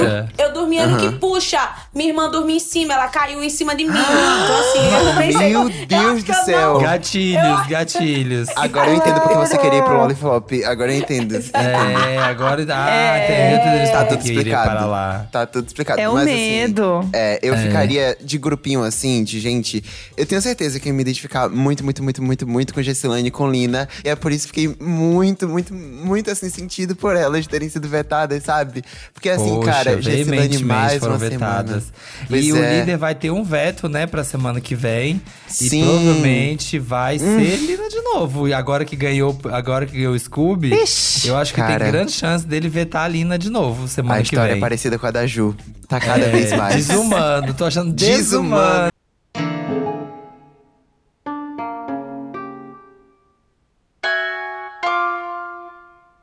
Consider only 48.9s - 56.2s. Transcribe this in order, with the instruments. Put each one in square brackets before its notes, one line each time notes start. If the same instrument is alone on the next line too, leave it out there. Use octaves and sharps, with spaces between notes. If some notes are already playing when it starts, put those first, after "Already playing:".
[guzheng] D3 E3 A#3
[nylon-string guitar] C4 G#4 A4
G#4 G#5
[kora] D4
A#3
C#3
G4
[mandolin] F#4 E5 G#5
F4 D6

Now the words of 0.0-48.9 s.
Dormia, no- eu dormia no que puxa. Minha irmã dormia em cima, ela caiu em cima de mim. então, assim, eu pensei. Meu eu Deus do eu céu. não- Gatilhos, gatilhos. Agora eu entendo porque você queria ir pro Lollipop. Agora eu entendo. É, agora. Ah, É. tem eu Tá tudo explicado. lá. Tá tudo explicado. É o Mas, medo. Assim, é, eu É. ficaria de grupinho assim, de gente. Eu tenho certeza que eu ia me identificar muito, muito, muito, muito, muito com Gessilane e com Lina. E é por isso que fiquei muito, muito, muito assim, sentido por elas terem sido vetadas, sabe? Porque assim, Poxa, cara, Gessilane mais foram uma vetadas. semana. Pois E o é. líder vai ter um veto, né, pra semana que vem. Sim. E provavelmente vai ser Lina de novo. E agora que ganhou, agora que ganhou o Scooby, Ixi. eu acho que Cara. tem grande chance dele vetar a Lina de novo semana A que história é vem. parecida com a da Ju. Tá cada É, vez mais. Desumano, tô achando Desumano.